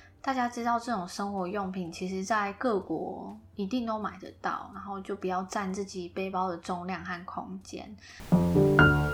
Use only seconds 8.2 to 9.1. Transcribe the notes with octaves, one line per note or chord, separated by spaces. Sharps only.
F2
D3 G3
D2 F6